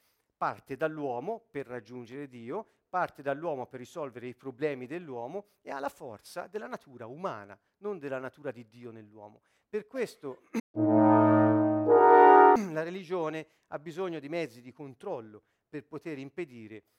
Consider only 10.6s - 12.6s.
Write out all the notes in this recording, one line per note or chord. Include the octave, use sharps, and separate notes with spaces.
A2 D#4
D4 E4 F#4 G#4 A#4